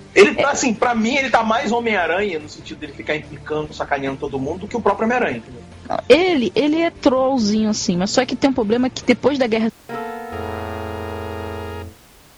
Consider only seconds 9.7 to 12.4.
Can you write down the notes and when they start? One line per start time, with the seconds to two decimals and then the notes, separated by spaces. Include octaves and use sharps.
9.89 A#3 B3 A4
10.32 F2 A2 G#4 A#4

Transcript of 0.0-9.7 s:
Ele tá assim, pra mim, ele tá mais Homem-Aranha, no sentido dele ficar implicando, sacaneando todo mundo, do que o próprio Homem-Aranha, entendeu? Ele, ele é trollzinho, assim, mas só que tem um problema que depois da Guerra